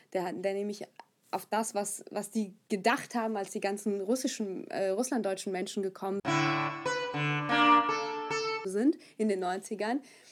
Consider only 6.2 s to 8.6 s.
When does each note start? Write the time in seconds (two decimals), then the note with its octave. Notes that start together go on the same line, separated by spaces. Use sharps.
6.25 A2 D3 E4
6.86 B4
7.14 D3
7.49 A#3 D4
7.89 A4
8.30 A4